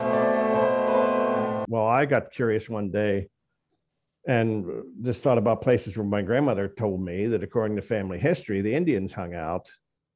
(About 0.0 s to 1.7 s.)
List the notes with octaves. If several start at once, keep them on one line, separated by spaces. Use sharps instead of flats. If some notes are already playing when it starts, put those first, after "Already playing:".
Already playing: B2 A3 C4 C5
B2 D5
A3 C4
B2 C5
A3 C4
B4
B2 C5
A3 C4
A2